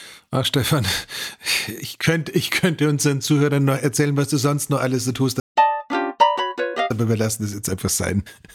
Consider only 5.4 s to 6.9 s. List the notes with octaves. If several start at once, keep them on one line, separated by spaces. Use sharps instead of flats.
D5 D#5 A5
C#4 D4 F4 G4
D5 A#5 B5
F#4 C#5 B5
F4 B4 C#5
G4 D#5 F5